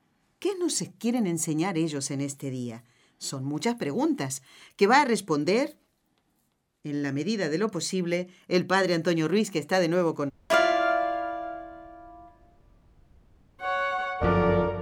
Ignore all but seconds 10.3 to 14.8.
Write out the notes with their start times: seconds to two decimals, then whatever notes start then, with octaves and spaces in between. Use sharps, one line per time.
10.50 E4 F4 D5 F5
13.61 C#5 F#5
14.22 G1 F#2 F3 A4 A#4 D5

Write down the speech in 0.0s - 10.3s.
¿Qué nos quieren enseñar ellos en este día? Son muchas preguntas que va a responder, en la medida de lo posible, el Padre Antonio Ruiz, que está de nuevo con